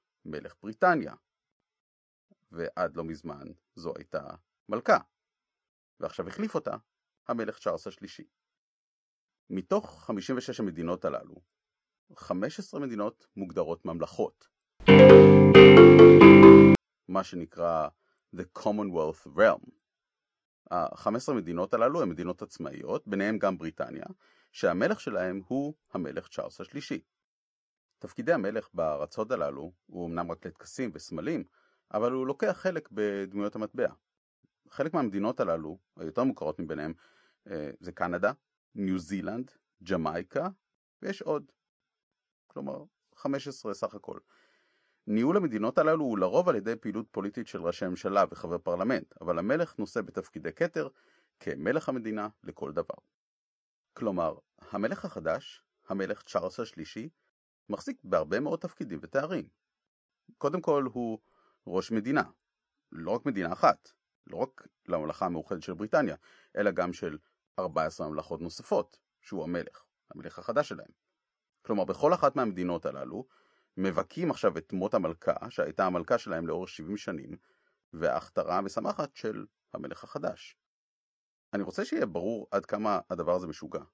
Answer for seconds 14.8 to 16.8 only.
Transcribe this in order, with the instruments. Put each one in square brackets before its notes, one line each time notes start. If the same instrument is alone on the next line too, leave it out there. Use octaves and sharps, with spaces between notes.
[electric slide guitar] G2 D3 G3 C4 [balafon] A#4
[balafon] C5
G4 A#4
[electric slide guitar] G2 D3 G3 C4 [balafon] G4 A#4
[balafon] F4 A4
F4 A4
[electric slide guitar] G2 D3 G3 C4 [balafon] E4 G4
[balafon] E4 G4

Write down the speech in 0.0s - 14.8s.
מלך בריטניה. ועד לא מזמן זו הייתה מלכה. ועכשיו החליף אותה המלך צ'ארלס השלישי. מתוך 56 המדינות הללו, 15 מדינות מוגדרות ממלכות,